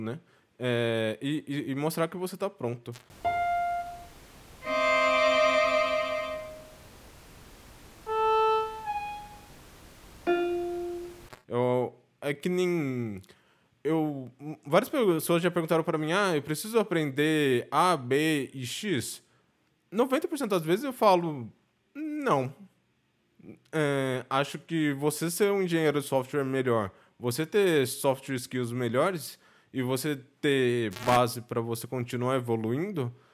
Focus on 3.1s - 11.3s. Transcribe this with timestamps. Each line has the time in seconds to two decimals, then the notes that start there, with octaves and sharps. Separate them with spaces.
3.25 F5
4.65 C4 D#5 E5 D6
8.08 A4
8.85 G#5
10.27 F4